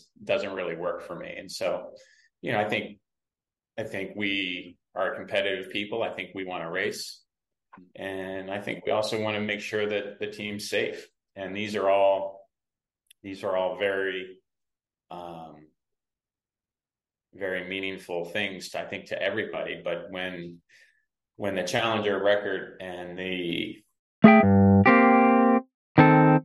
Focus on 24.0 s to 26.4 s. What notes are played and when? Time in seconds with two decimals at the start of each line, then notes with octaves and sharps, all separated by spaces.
24.24 A3 G#4 E5 G5
24.43 G2
24.86 A#3 C4 G4
25.98 D#3 C4 A4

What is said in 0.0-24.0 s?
doesn't really work for me. And so, you know, I think I think we are competitive people. I think we want to race. And I think we also want to make sure that the team's safe. And these are all these are all very um, very meaningful things I think to everybody. But when when the challenger record and the